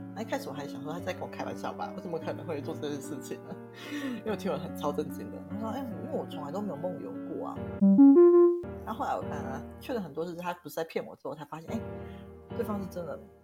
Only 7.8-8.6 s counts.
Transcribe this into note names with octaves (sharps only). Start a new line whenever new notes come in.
G3
C#4
F4
F4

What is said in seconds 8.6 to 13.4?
然后后来我看他确认很多次他不是在骗我之后，才发现哎，对方是真的